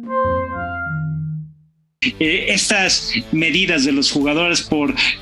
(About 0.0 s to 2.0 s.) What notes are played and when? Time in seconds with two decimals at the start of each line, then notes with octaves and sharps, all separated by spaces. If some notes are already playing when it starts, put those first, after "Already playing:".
Already playing: A#3
0.09 C5
0.25 F2
0.55 F2 F5
0.86 D#3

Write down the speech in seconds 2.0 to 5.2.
estas medidas de los jugadores por